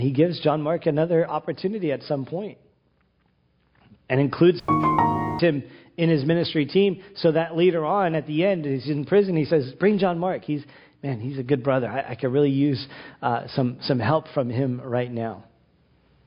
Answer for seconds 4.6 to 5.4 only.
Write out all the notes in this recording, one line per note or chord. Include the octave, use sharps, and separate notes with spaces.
D#3 A#3 C#6
C6
D#3 A#3 A#5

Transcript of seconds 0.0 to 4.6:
he gives John Mark another opportunity at some point and includes